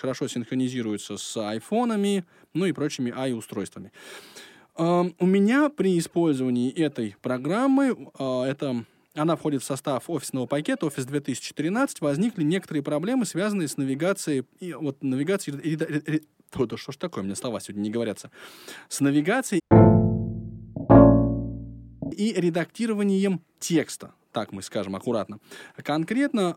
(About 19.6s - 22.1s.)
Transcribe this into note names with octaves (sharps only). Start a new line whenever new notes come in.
G1 A2 E3 F3 A4
A#1 A3 C#4 D4 F4 C#5